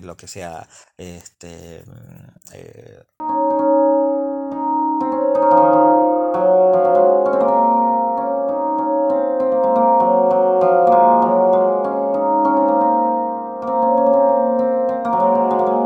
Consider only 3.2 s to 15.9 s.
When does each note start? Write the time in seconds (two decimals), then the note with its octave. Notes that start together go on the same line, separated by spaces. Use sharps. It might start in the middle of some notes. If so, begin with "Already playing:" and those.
Already playing: D#4
3.29 C#4
3.50 D#4
3.59 C#4
4.52 D#4
5.00 C4
5.12 C#4
5.35 D#4
5.42 C#4
5.51 F3
5.57 D#3
5.73 F3
6.34 F#3
6.73 F3
6.85 F#3
6.95 G#3
7.25 C#4
7.33 C4
7.40 A#3
7.48 C4
8.17 C#4
8.49 D#4
8.78 C#4
9.10 C4
9.40 C4
9.52 A#3
9.63 G#3
9.75 A#3
10.00 F#3
10.30 F#3
10.61 F3
10.87 A#3
10.92 G#3
11.22 F#3
11.53 G#3
11.84 C#4
12.14 D#4
12.45 C#4
12.57 C4
12.68 A#3
12.81 C4
13.62 A#3
13.67 C4
13.82 C#4
13.97 C#4
14.06 A#3
14.13 C4
14.28 A#3
14.59 C4
14.89 C4
15.05 A#3
15.13 F#3
15.20 G#3
15.35 F#3
15.51 G#3
15.59 A#3
15.66 G#3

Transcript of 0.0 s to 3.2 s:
Lo que sea este, eh,